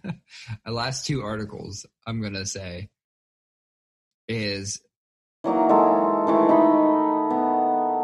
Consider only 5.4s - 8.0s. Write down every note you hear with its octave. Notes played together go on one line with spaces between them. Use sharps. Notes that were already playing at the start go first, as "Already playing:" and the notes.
E3 F#3 A#3 D#4
G#3 A4 A#4
D#3 E3 A3
D#4 D#5 B5
B3